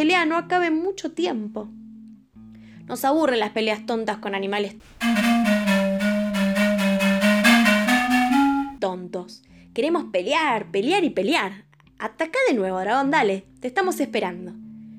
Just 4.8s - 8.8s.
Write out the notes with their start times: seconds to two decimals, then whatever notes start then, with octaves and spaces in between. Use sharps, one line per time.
5.01 A#3
5.15 G#3
5.23 A#3
5.45 G#3
5.67 G3
6.00 G#3
6.34 G3
6.55 G#3
6.78 G3
7.00 G3
7.21 G#3
7.44 A#3
7.65 G#3
7.88 B3
8.10 B3
8.31 C#4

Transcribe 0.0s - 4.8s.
pelea no acabe en mucho tiempo. Nos aburren las peleas tontas con animales